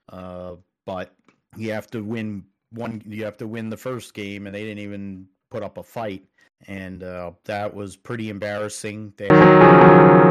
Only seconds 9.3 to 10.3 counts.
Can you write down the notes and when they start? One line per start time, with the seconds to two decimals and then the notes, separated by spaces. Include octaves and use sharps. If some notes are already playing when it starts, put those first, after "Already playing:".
Already playing: D#3 F#3
9.41 D#3 F#3
9.61 C#3 F3
9.81 D#3 F#3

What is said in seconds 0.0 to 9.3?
Uh, but you have to win one you have to win the first game and they didn't even put up a fight and uh, that was pretty embarrassing. They